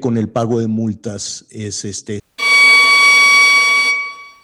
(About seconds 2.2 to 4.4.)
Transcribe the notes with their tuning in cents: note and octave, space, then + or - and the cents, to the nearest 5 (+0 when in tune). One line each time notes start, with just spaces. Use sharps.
C#6 +35